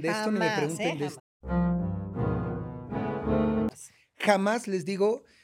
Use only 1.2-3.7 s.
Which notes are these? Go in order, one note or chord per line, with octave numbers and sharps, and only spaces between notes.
C2 F3
G2
G#1 C#2 B2 D#3 F3 B3
B2
C#3 E3 G#3 A3 B3
D2 G#2 D#3 A3 C4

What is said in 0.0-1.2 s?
de esto, ni me Jamás, pregunten ¿eh? de esto.